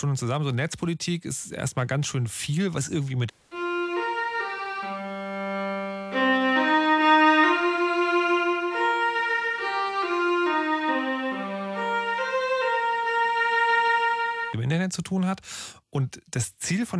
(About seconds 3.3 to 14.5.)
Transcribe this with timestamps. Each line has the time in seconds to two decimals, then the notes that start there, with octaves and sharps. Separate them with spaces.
3.53 F4
3.96 A#4
4.40 G4
4.82 G3
6.12 C4
6.55 D#4
7.00 D#4
7.43 F4
8.72 A#4
9.58 G4
10.02 F4
10.46 D#4
10.88 C4
11.31 G3
11.75 A#4
12.18 C5
12.61 A#4
13.05 A#4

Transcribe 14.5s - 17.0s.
dem Internet zu tun hat. Und das Ziel von